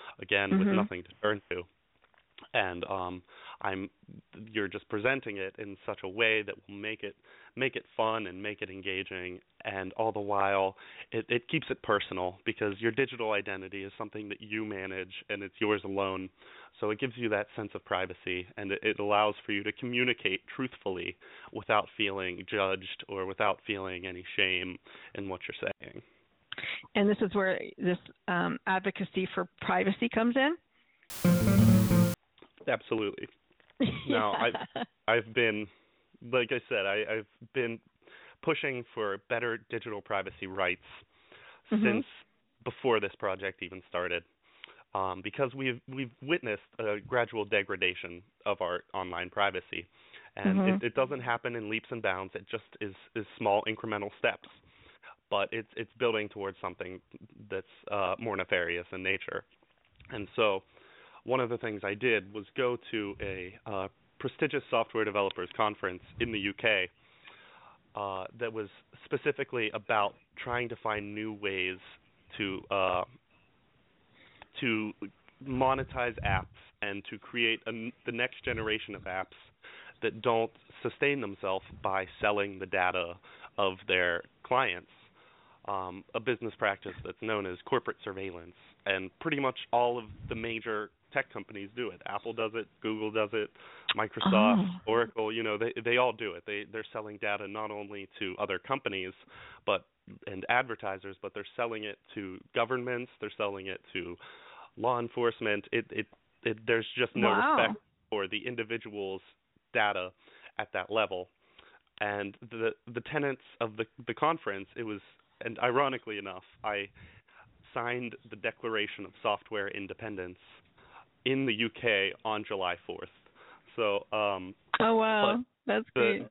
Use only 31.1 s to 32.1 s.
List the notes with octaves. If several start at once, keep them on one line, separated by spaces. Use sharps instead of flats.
A2 F3
A2
G3
A2 F3
F#3
A2
A2 F3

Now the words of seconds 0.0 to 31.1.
again mm-hmm. with nothing to turn to." And um i'm you're just presenting it in such a way that will make it make it fun and make it engaging. And all the while it it keeps it personal because your digital identity is something that you manage and it's yours alone. So it gives you that sense of privacy and it, it allows for you to communicate truthfully without feeling judged or without feeling any shame in what you're saying. And this is where this um, advocacy for privacy comes in